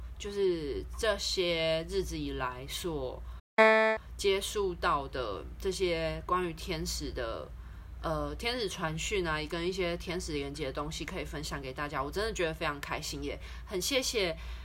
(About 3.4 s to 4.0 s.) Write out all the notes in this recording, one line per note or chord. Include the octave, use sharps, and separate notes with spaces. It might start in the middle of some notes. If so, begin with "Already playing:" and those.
A3